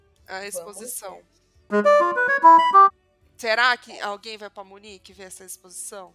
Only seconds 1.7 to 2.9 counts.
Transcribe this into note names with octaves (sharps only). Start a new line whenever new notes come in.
G#3
D5
F4
B4
C#5
E4
B5
G4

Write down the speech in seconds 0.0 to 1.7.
a exposição.